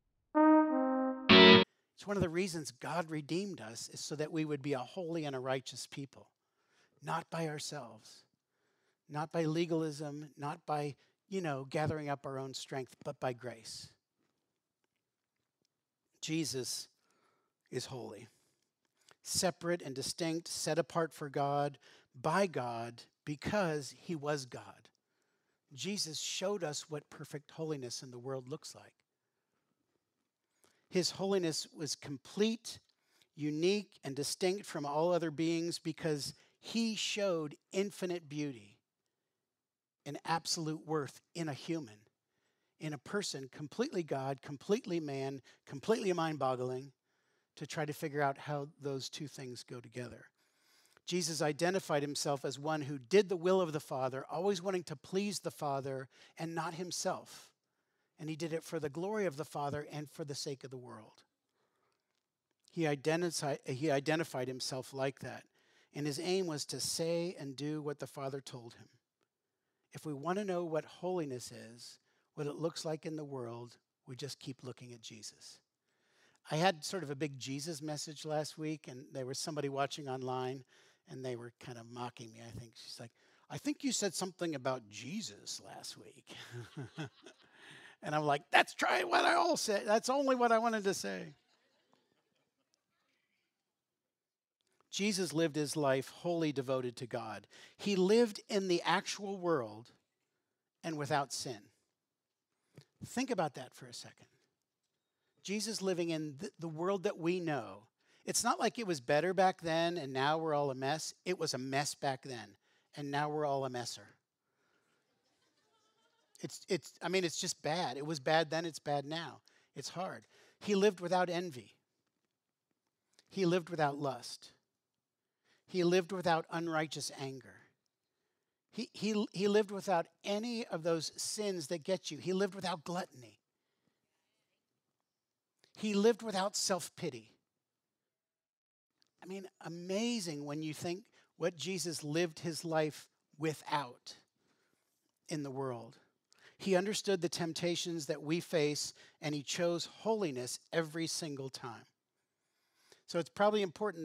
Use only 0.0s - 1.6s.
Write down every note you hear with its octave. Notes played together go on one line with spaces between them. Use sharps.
D#4
C4
F#2 A2 A3 E4 A#4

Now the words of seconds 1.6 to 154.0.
It's one of the reasons God redeemed us is so that we would be a holy and a righteous people, not by ourselves, not by legalism, not by, you know, gathering up our own strength, but by grace. Jesus is holy, separate and distinct, set apart for God, by God, because he was God. Jesus showed us what perfect holiness in the world looks like. His holiness was complete, unique, and distinct from all other beings because he showed infinite beauty and absolute worth in a human, in a person, completely God, completely man, completely mind boggling, to try to figure out how those two things go together. Jesus identified himself as one who did the will of the Father, always wanting to please the Father and not himself and he did it for the glory of the Father and for the sake of the world. He identified, he identified himself like that, and his aim was to say and do what the Father told him. If we want to know what holiness is, what it looks like in the world, we just keep looking at Jesus. I had sort of a big Jesus message last week, and there was somebody watching online, and they were kind of mocking me. I think she's like, I think you said something about Jesus last week. And I'm like, that's try what I all said. That's only what I wanted to say. Jesus lived his life wholly devoted to God. He lived in the actual world and without sin. Think about that for a second. Jesus living in the world that we know. It's not like it was better back then and now we're all a mess. It was a mess back then and now we're all a messer. It's, it's, I mean, it's just bad. It was bad then, it's bad now. It's hard. He lived without envy. He lived without lust. He lived without unrighteous anger. He, he, he lived without any of those sins that get you. He lived without gluttony. He lived without self pity. I mean, amazing when you think what Jesus lived his life without in the world. He understood the temptations that we face, and he chose holiness every single time. So it's probably important